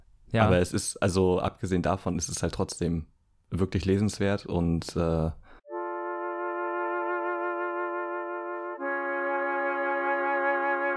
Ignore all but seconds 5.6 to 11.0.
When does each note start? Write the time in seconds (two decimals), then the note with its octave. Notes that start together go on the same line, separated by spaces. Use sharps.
5.66 F4 A4 D5
8.77 C#4 F4 G#4 C#5